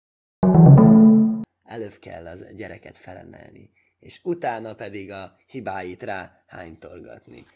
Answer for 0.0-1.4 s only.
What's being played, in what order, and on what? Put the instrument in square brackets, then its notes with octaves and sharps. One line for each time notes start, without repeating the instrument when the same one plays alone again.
[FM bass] F#3
E3
C#3
A3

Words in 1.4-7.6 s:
előbb kell az gyereket felemelni és utána pedig a hibáit rá hánytorgatni.